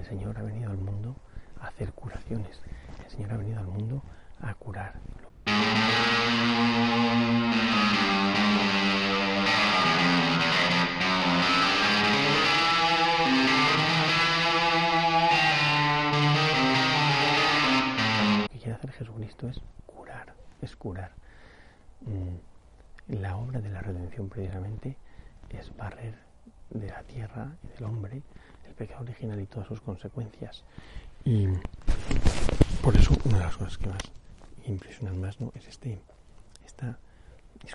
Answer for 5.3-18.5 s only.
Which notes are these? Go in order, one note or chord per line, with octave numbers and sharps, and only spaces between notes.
G#2
A2
A2
A#2
A2
G#2
G2
G#2
G2
A2
G#2
F#2
E2
F2
E2
E2
F#2
F2
F2
F#2
F2
F#2
G2
G#2
G#2
C#3
D3
D#3
E3
C3
D3
D#3
D#3
E3
D#3
E3
D#3
D3
D3
D#3
C3
D#3
D3
C#3
D3
D#3
D3
C3
A2
G#2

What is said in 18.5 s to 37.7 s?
que quiere hacer Jesucristo es curar, es curar. Mm, la obra de la redención precisamente es barrer de la tierra y del hombre el pecado original y todas sus consecuencias. Y por eso una de las cosas que más impresionan más ¿no? es este, esta es